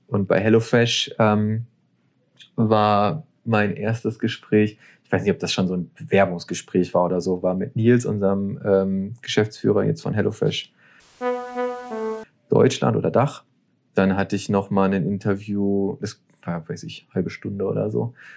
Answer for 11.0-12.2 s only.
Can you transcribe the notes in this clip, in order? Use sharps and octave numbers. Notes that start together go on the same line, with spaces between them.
B3
B3
A3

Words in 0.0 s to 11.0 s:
Und bei HelloFresh ähm, war mein erstes Gespräch weiß nicht, ob das schon so ein Bewerbungsgespräch war oder so, war mit Nils, unserem ähm, Geschäftsführer jetzt von HelloFresh